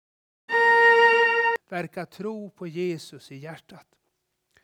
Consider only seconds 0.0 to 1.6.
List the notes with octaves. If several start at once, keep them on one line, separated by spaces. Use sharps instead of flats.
A#4 A#5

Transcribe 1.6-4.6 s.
verkar tro på Jesus i hjärtat.